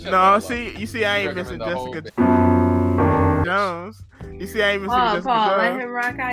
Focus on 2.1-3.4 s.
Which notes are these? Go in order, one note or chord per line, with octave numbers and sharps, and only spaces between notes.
F#2 F3 B3
F1 F2 D#3 A#3 D4